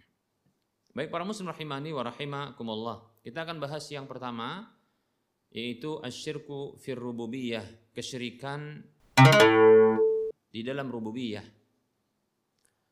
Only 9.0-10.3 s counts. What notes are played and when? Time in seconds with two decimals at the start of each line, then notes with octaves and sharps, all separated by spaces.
9.18 C3
9.25 D#3
9.32 G#3
9.40 A2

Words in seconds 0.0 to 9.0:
Baik para muslim rahimani wa rahimakumullah. Kita akan bahas yang pertama yaitu asyirku fir rububiyah, kesyirikan